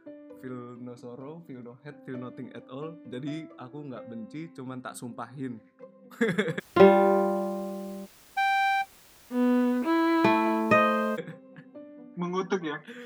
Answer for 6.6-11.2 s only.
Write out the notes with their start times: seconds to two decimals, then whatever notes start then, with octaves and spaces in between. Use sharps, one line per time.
6.76 G3 F4
8.37 G5
9.32 B3
9.85 E4
10.24 A3
10.71 C5 D#5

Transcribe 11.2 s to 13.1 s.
Mengutuk ya.